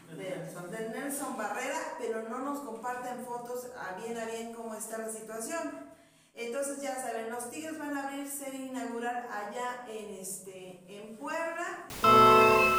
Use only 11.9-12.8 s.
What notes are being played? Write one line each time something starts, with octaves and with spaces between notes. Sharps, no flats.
B2 A3 C5 E6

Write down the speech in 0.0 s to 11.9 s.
del, Nelson Barrera, pero no nos comparten fotos a bien a bien cómo está la situación. Entonces ya saben, los Tigres van a abrir serie inaugural allá en, este, en Puebla,